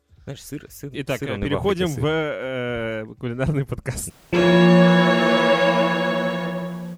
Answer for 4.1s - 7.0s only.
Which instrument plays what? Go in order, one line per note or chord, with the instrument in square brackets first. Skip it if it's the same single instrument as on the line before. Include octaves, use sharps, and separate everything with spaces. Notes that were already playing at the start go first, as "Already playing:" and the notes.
[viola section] E3 A#3 C#5 [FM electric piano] F3